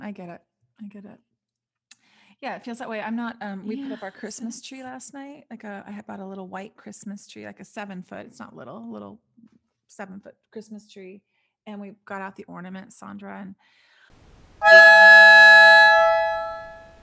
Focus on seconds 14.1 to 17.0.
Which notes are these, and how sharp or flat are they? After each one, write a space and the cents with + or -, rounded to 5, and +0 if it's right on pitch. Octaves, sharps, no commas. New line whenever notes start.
E5 +0 G#5 +35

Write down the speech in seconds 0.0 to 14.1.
I get it. I get it. Yeah, it feels that way. I'm not. Um, we yeah. put up our Christmas tree last night. Like a, I bought a little white Christmas tree, like a seven foot. It's not little, a little seven foot Christmas tree and we got out the ornaments, Sondra, and